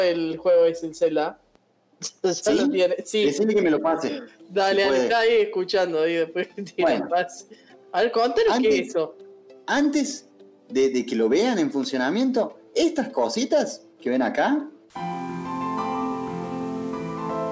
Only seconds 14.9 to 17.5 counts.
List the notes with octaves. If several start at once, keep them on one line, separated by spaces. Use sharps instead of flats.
F3 G5 B5
C3
F3
C4 A5 C6
A3 A5 C6
C4 B5 D6
C4
C3
F3
C4
A3
C4
E3 B5 D6
A3
A5 C6
E3 C5 E5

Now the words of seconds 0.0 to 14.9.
el juego ese, el Zelda. ya ¿Sí? lo tiene. Sí, Decirle que me lo pase. dale, si está ahí escuchando ahí después Bueno. A ver, contanos qué es eso. Antes de, de que lo vean en funcionamiento, estas cositas que ven acá,